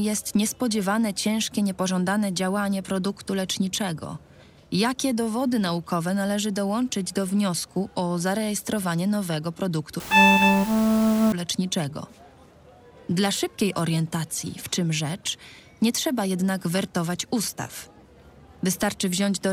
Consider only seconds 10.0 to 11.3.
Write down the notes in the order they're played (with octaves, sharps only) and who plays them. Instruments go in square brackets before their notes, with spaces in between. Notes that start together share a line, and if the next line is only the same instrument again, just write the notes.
[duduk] G3 [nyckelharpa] A5
[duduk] G3
A3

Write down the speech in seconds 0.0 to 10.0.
jest niespodziewane, ciężkie, niepożądane działanie produktu leczniczego? Jakie dowody naukowe należy dołączyć do wniosku o zarejestrowanie nowego produktu